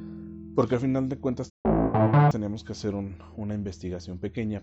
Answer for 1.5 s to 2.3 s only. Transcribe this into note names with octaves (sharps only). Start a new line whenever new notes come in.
A1
A2
D3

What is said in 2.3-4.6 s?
teníamos que hacer una investigación pequeña